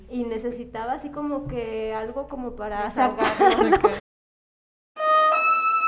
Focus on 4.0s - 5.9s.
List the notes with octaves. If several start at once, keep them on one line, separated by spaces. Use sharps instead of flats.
D#5
E6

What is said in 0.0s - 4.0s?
y necesitaba así como que algo como para sacarlo.